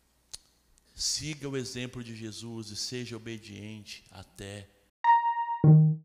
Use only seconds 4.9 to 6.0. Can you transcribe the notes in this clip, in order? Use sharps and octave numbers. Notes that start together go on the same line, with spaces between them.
A#5
D#3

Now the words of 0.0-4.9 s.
Siga o exemplo de Jesus e seja obediente até